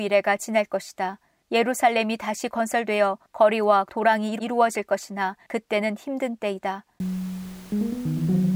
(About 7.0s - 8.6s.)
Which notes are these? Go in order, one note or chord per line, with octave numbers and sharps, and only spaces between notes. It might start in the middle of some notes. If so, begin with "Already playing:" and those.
Already playing: F#3
G#3
A#3
B3
D#3
E3
F#3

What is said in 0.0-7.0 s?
일회가 지날 것이다. 예루살렘이 다시 건설되어 거리와 도랑이 이루어질 것이나 그때는 힘든 때이다.